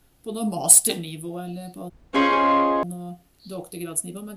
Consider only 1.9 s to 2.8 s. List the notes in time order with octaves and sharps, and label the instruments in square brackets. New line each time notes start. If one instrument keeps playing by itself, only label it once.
[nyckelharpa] C#4 [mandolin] F4 G#4 C5 D#5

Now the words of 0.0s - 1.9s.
på noe masternivå eller på